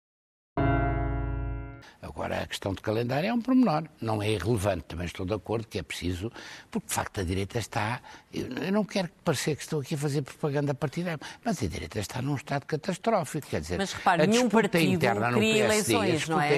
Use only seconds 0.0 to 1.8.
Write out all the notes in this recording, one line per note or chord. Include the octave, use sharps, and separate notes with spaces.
A1 F2 A#2 C#3 E4 F5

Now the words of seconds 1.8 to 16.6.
Agora, a questão de calendário é um pormenor. Não é irrelevante. Também estou de acordo que é preciso, porque de facto a direita está. Eu, eu não quero parecer que estou aqui a fazer propaganda partidária, mas a direita está num estado catastrófico. Quer dizer, mas repare, nenhum partido interna no PSD, eleições, não é?